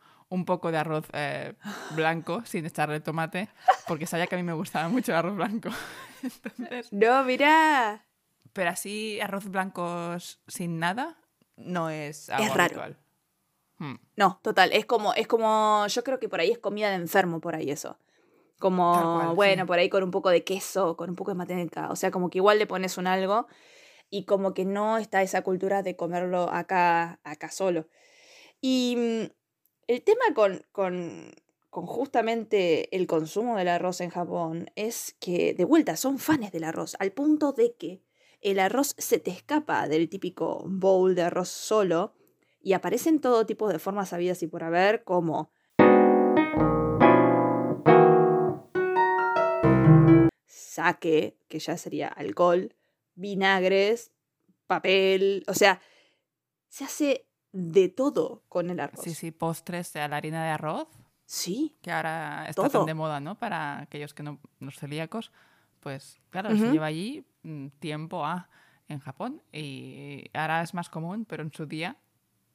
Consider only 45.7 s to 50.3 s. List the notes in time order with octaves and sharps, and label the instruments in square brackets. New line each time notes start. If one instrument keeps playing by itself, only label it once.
[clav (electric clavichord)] G#3 B3 C4 D4 D#4 F#4
D#4
A#1 D#3
B2 F3 C#4 D4 E4 G#5
D#3 E3 A#3 F#4 G5 G#5
[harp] F#4
A#5
F6
E5
C2
D#3
E4